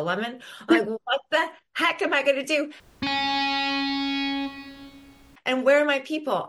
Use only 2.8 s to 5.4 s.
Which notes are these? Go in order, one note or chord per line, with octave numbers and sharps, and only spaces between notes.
C#4 G#5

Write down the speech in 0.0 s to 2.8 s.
a lemon. Like, what the heck am I going to do?